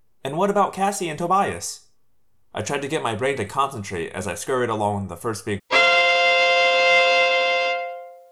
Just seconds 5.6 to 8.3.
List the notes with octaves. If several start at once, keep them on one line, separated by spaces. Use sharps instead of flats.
C5 F5